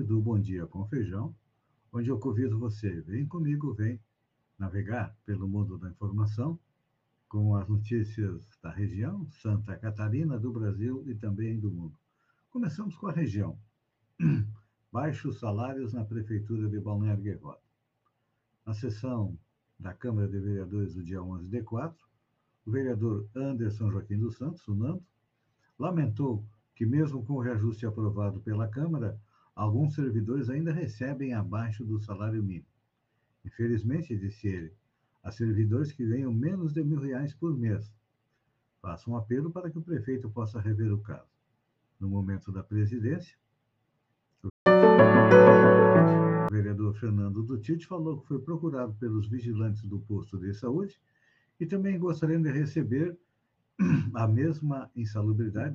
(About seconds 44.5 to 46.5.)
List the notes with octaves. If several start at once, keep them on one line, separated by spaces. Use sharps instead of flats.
F#3 D5
A3
A2 C#5
A2
F#3 B4
A2 C#5
A2 B4
A3
E3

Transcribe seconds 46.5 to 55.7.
vereador Fernando Dutite falou que foi procurado pelos vigilantes do posto de saúde e também gostaria de receber a mesma insalubridade